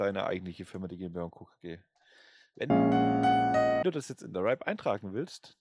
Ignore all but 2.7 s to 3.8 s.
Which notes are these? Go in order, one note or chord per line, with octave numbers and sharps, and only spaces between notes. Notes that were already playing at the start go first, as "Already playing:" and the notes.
Already playing: A#1 A#2 G#3 C#4 F5
F#5
F#5
D#5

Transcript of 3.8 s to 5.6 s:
du das jetzt in der RIPE eintragen willst,